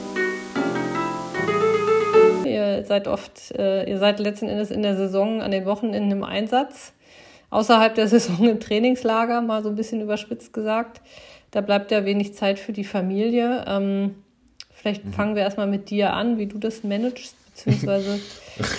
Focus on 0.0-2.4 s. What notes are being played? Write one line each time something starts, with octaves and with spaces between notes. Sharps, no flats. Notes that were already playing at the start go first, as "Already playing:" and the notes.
Already playing: G3 B3 D#4
F#4
C3 F3 A3 C#4 D4 G4
D#4
E4
A2 E3 G3 F#4
G#4
A4
G#4
A4
G#4
F#3 A3 D4 F#4 A4